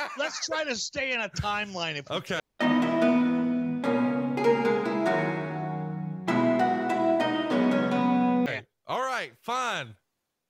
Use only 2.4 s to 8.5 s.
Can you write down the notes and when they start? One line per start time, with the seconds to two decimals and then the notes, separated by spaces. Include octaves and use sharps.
2.61 G#2 E3 B3 D#4 D#5
2.82 E4 E5
3.02 B3 B4
3.84 C#2 B2 A#3 C#4
4.37 G#4
4.44 A#3 A#4
4.65 G#3 G#4
4.85 E4
5.06 F#2 D#3 F#3 A#3 C#4 F#4
6.28 B2 G#3 B3 E4 E5
6.59 F#4 F#5
6.89 E4 E5
7.20 D#4 D#5
7.50 F#2 C#3 G#3 B3 C#4 C#5
7.71 C#4 C#5
7.91 B3 B4